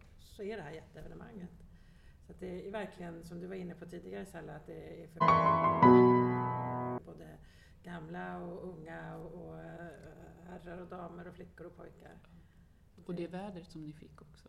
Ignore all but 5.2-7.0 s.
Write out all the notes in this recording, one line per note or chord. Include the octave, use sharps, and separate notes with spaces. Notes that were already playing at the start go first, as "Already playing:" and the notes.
Already playing: E3 B5 C6
C#6
C6
C6
B2 F#3 B5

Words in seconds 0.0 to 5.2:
så är det här jätteevenemanget. Så det är verkligen, som du var inne på tidigare Salla, att det är för